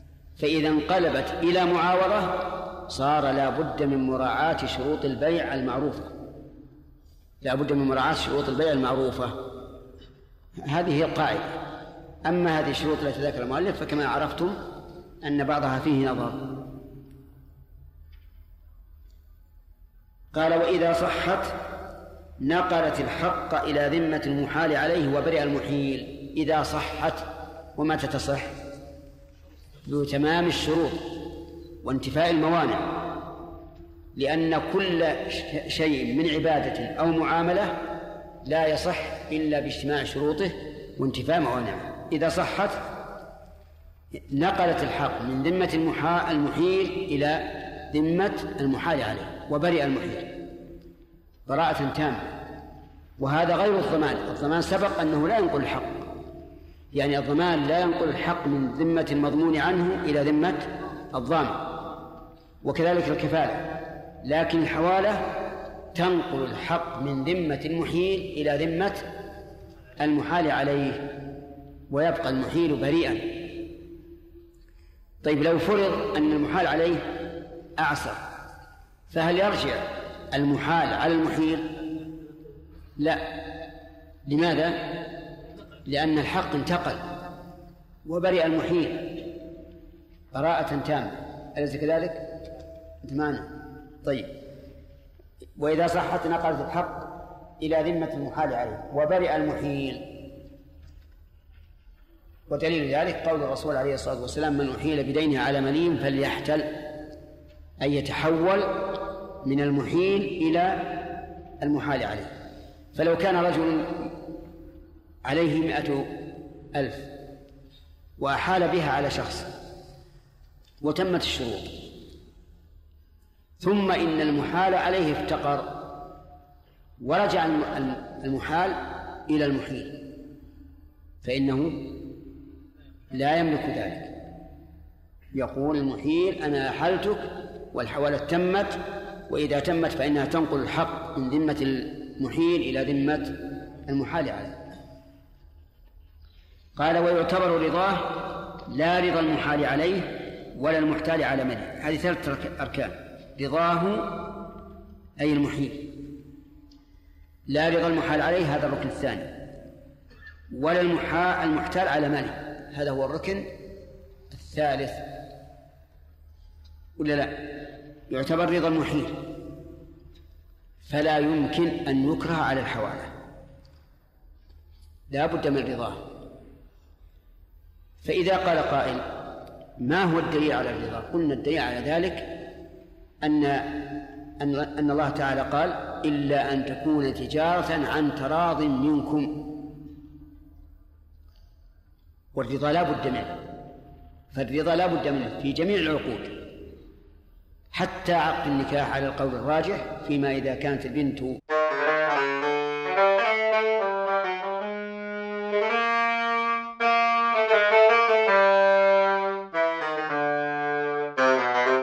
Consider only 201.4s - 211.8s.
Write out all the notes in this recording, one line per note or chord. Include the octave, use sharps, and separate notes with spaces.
D#3
C#3
D3
D#3
D3
C#3
D3
F#3
G3
A#3
A3
A3
G3
G3
F#3
G3
G#3
G#3
A3
A#3
A#3
A3
A3
G#3
A3
A#3
A3
G3
E3
D#3
D#3
D3
C3
B2
B2
C3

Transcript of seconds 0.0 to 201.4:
فإذا انقلبت إلى معاوضة صار لا بد من مراعاة شروط البيع المعروفة. لا بد من مراعاة شروط البيع المعروفة. هذه هي القاعدة. أما هذه الشروط التي ذكر المؤلف فكما عرفتم أن بعضها فيه نظر. قال وإذا صحت نقلت الحق إلى ذمة المحال عليه وبرئ المحيل إذا صحت ومتى تصح؟ ذو تمام الشروط وانتفاء الموانع لأن كل شيء من عبادة أو معاملة لا يصح إلا باجتماع شروطه وانتفاء موانعه. إذا صحت نقلت الحق من ذمة المحيل إلى ذمة المحال عليه وبرئ المحيل. براءة تامة. وهذا غير الضمان. الضمان سبق أنه لا ينقل الحق. يعني الضمان لا ينقل الحق من ذمة المضمون عنه إلى ذمة الضامن. وكذلك الكفالة. لكن الحوالة تنقل الحق من ذمة المحيل إلى ذمة المحال عليه. ويبقى المحيل بريئا. طيب لو فرض أن المحال عليه أعسر فهل يرجع المحال على المحيل لا. لماذا؟ لأن الحق انتقل وبرئ المحيل براءة تامة. أليس كذلك؟ أنت معنا؟ طيب. وإذا صحت نقلت الحق إلى ذمة المحال عليه وبرئ المحيل ودليل ذلك قول الرسول عليه الصلاة والسلام من أحيل بدينه على مليم فليحتل. أن يتحول من المحيل إلى المحال عليه. فلو كان رجل عليه مئة ألف وأحال بها على شخص وتمت الشروط ثم إن المحال عليه افتقر ورجع المحال إلى المحيل فإنه لا يملك ذلك. يقول المحيل أنا أحلتك والحوالة تمت وإذا تمت فإنها تنقل الحق من ذمة المحيل إلى ذمة المحال عليه. قال ويعتبر رضاه لا رضا المحال عليه ولا المحتال على منه. هذه ثلاثة أركان. رضاه أي المحيل. لا رضا المحال عليه هذا الركن الثاني. ولا المحتال على ماله هذا هو الركن الثالث. ولا لا؟ يعتبر رضا المحيل فلا يمكن أن يكره على الحوالة لا بد من رضاه. فإذا قال قائل ما هو الدليل على الرضا؟ قلنا الدليل على ذلك أن أن أن الله تعالى قال إلا أن تكون تجارة عن تراض منكم. والرضا لا بد منه. فالرضا لا بد منه في جميع العقود. حتى عقد النكاح على القول الراجح فيما إذا كانت البنت